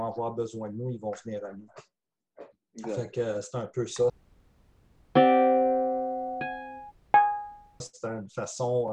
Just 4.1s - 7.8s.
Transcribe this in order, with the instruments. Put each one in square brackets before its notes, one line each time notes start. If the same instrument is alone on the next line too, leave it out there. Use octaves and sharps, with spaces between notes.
[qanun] C4 G4 D5 [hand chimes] F#5
[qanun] G#5
[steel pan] G#5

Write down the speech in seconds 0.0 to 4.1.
avoir besoin de nous, ils vont venir à nous. Fait que euh, c'est un peu ça,